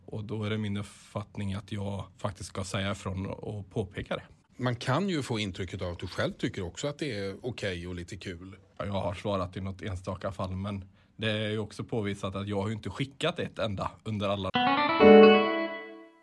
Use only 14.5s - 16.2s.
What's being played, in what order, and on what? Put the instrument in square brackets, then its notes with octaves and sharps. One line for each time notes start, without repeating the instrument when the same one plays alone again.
[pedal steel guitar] B3
C#4
D4
E4
[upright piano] G#3 D4 A4 [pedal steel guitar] F#4
[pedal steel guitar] F#4
E4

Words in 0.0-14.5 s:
Och då är det min uppfattning att jag faktiskt ska säga ifrån och påpeka det. Man kan ju få intrycket av att du själv tycker också att det är okej och lite kul. Ja, Jag har svarat i något enstaka fall men det är ju också påvisat att jag har ju inte skickat ett enda under alla